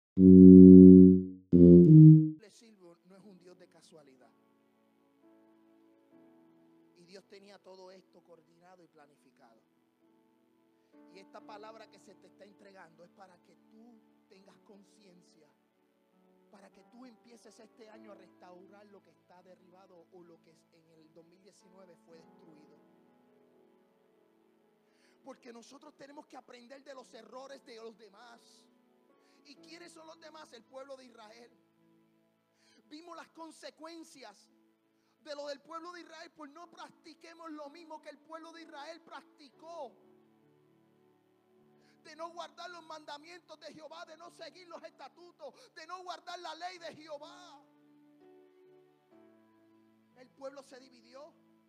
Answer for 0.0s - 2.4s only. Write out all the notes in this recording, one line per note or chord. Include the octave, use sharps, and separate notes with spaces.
F#2
F2
D#3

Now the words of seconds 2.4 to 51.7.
le sirvo no es un Dios de casualidad. Y Dios tenía todo esto coordinado y planificado. Y esta palabra que se te está entregando es para que tú tengas conciencia, para que tú empieces este año a restaurar lo que está derribado o lo que en el 2019 fue destruido. Porque nosotros tenemos que aprender de los errores de los demás. ¿Y quiénes son los demás? El pueblo de Israel vimos las consecuencias de lo del pueblo de Israel, pues no practiquemos lo mismo que el pueblo de Israel practicó. De no guardar los mandamientos de Jehová, de no seguir los estatutos, de no guardar la ley de Jehová. El pueblo se dividió,